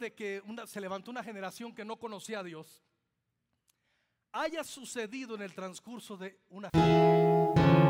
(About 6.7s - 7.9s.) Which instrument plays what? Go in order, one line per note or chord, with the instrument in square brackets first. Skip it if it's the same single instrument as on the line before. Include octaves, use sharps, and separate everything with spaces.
[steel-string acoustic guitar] E3 E4 F4 G#4
D3 E3 F3 C#4